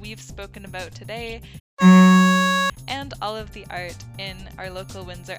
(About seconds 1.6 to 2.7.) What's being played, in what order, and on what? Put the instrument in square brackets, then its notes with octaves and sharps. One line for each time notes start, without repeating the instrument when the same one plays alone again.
[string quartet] F#3 [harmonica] C#5